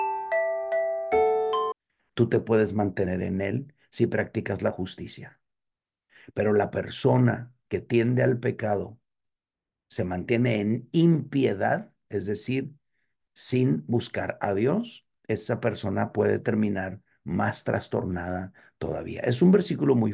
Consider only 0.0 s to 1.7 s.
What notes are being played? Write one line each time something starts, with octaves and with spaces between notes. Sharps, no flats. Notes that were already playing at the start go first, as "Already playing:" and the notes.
Already playing: G4 A5
E5
E5
A4 F#5
C6